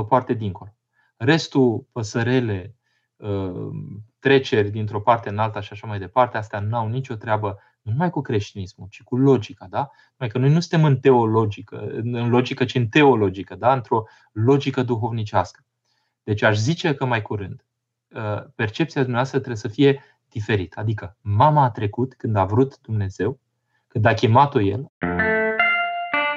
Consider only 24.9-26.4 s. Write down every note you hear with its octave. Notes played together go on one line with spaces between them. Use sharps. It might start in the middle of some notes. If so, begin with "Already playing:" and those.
F2
A3
F5
D4